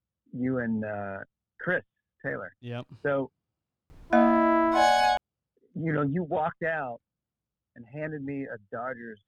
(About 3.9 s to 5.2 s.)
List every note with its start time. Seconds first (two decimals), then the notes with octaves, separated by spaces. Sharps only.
4.13 A#3 E4 D#5 G5 D#6
4.73 D5 D#5 F#5 G#5 C6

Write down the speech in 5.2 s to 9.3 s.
you know, you walked out and handed me a Dodgers